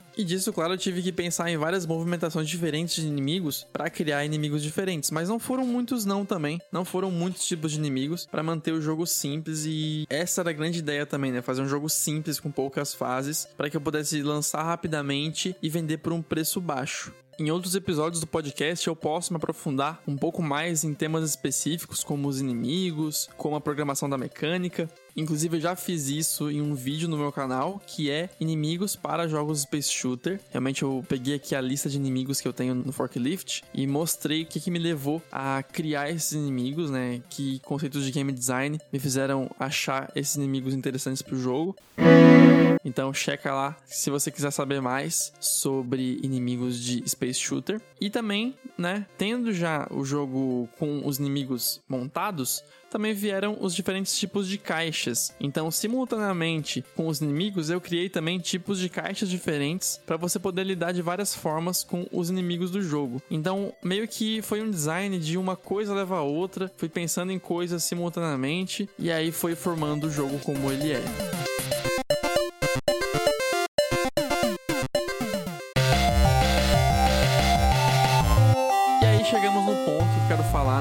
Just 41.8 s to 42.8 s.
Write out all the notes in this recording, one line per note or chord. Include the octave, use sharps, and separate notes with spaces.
E3 B3 C#4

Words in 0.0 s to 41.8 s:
E disso, claro, eu tive que pensar em várias movimentações diferentes de inimigos para criar inimigos diferentes, mas não foram muitos não também, não foram muitos tipos de inimigos para manter o jogo simples e essa era a grande ideia também, né, fazer um jogo simples com poucas fases para que eu pudesse lançar rapidamente e vender por um preço baixo. Em outros episódios do podcast eu posso me aprofundar um pouco mais em temas específicos, como os inimigos, como a programação da mecânica. Inclusive eu já fiz isso em um vídeo no meu canal, que é inimigos para jogos Space Shooter. Realmente eu peguei aqui a lista de inimigos que eu tenho no Forklift e mostrei o que, que me levou a criar esses inimigos, né? Que conceitos de game design me fizeram achar esses inimigos interessantes para o jogo.